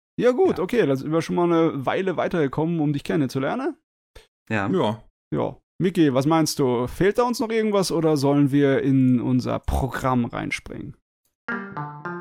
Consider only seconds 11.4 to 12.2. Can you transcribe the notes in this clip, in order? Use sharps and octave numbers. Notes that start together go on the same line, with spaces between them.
G3 A#3
D3
F3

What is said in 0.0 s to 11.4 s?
Ja, gut, Ja. okay, dann sind wir schon mal eine Weile weitergekommen, um dich kennenzulernen. Ja. Ja. Ja. Miki, was meinst du? Fehlt da uns noch irgendwas oder sollen wir in unser Programm reinspringen?